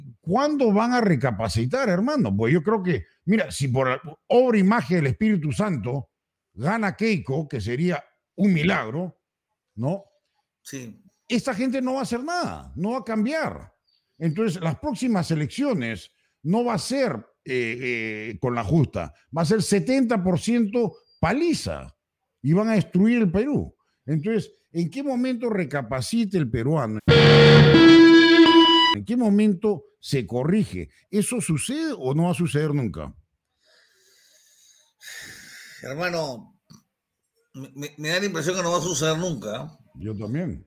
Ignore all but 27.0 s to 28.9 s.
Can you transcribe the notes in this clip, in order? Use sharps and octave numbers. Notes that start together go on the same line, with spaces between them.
D2 A#4
E4
B5